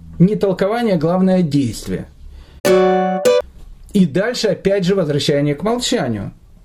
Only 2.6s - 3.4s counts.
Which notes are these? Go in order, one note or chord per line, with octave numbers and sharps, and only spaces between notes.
F#3 F#4 D5
B4 D5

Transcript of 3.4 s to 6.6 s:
И дальше опять же возвращение к молчанию.